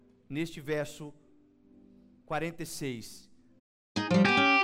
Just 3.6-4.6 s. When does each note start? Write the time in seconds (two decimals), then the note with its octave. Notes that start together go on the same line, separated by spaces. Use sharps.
3.96 D#4 G#4
4.10 F3 G3
4.25 B3 G4 G#5
4.37 C#4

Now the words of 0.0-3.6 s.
neste verso 46.